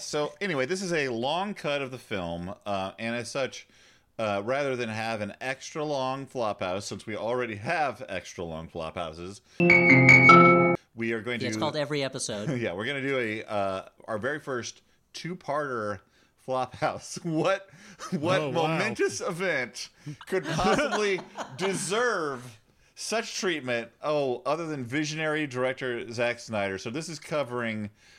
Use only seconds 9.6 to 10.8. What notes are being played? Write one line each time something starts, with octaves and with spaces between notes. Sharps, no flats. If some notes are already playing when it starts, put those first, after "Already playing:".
Already playing: F3 E7
C#7
C3 C7
C#7
F3 E6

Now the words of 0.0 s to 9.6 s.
So anyway, this is a long cut of the film, uh, and as such, uh, rather than have an extra long flophouse, since we already have extra long flophouses,